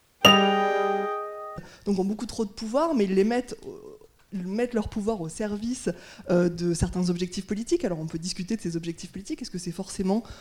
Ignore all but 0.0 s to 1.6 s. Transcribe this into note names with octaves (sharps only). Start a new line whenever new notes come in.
G3 G#4 D#5 G5 F7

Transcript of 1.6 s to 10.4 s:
Donc ont beaucoup trop de pouvoir, mais ils les mettent mettent leur pouvoir au service euh, de certains objectifs politiques. Alors on peut discuter de ces objectifs politiques, est-ce que c'est forcément